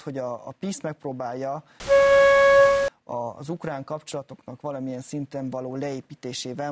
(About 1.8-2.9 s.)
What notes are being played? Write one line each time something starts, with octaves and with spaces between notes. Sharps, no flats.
C#5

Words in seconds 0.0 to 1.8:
hogy a, a PISZ megpróbálja